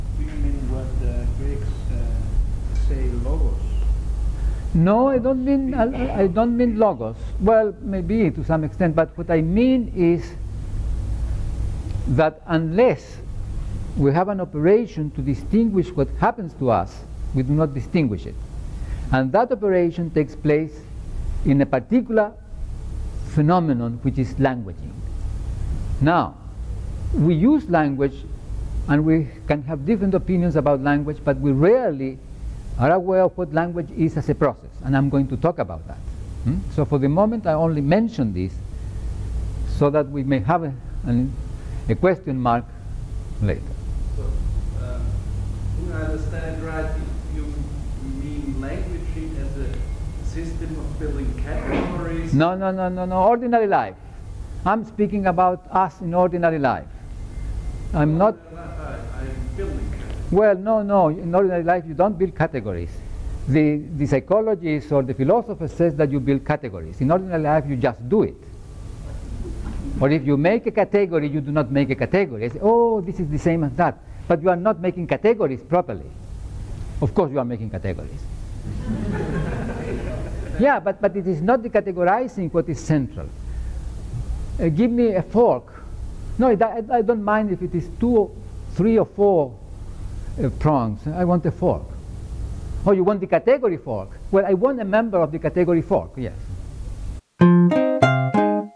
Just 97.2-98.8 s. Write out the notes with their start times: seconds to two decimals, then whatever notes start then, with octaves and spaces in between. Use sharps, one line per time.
97.41 F3
97.71 C4 D#4
98.02 C3 F5
98.34 G#3 D#4